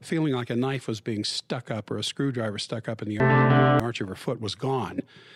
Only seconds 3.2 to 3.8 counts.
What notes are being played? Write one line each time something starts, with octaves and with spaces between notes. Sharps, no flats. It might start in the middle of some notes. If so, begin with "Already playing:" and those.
Already playing: C3 A3
D3
D3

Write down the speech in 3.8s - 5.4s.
arch of her foot was gone.